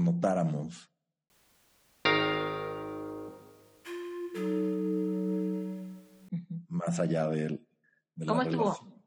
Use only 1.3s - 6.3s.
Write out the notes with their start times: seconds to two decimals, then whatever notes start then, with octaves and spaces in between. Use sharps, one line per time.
2.05 G#1 D#3 A#4 F5
3.85 F4
4.34 F#3 D#4 A4